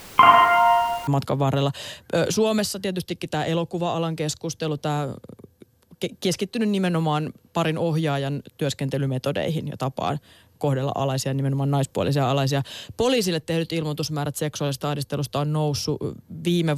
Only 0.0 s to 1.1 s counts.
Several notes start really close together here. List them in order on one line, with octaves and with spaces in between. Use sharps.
C6 F5 A#5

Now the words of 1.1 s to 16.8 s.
matkan varrella. Suomessa tietystikin tämä elokuva-alan keskustelu, tämä keskittynyt nimenomaan parin ohjaajan työskentelymetodeihin ja tapaan kohdella alaisia, nimenomaan naispuolisia alaisia. Poliisille tehdyt ilmoitusmäärät seksuaalisesta ahdistelusta on noussut viime